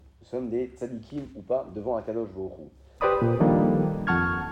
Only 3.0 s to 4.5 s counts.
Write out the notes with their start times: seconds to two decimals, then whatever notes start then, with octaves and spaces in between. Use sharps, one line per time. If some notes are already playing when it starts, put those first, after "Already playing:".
3.01 G4 B4 C5 D5 B5 D#6
3.22 A#2
3.40 D#3 F3 G3 A#3 D4 A4
4.07 F2 F#5 A5 C#6 F6 G#6